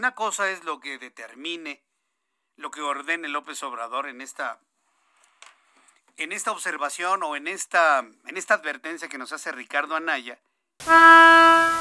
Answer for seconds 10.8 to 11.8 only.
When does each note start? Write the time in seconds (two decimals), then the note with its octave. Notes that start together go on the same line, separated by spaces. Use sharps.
10.89 E4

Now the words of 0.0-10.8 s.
Una cosa es lo que determine, lo que ordene López Obrador en esta, en esta observación o en esta, en esta advertencia que nos hace Ricardo Anaya.